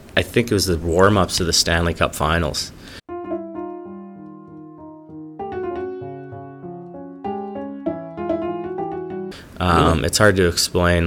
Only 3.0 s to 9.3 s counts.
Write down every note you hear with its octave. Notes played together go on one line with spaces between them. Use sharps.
F4
G3 F4
E4
D#4 F4
G3
D#3
D#3
D#4
D#3
A3 G4
F#4
F4
C#4 F#4
C#3
C#3
F3
C#4
G#3 G4
C#4
E3 E4
G#3 F4
E4
F4
E3
F#4
E3 G4
F#4
G3 F#4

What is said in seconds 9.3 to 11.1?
Um, Really? It's hard to explain.